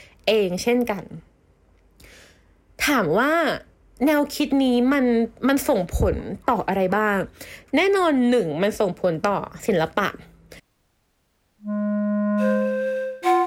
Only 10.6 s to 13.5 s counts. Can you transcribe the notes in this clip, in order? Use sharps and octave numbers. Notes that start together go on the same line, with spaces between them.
G#3
C5
F4 F#5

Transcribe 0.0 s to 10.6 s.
เองเช่นกันถามว่าแนวคิดนี้มันมันส่งผลต่ออะไรบ้างแน่นอนหนึ่งมันส่งผลต่อศิลปะ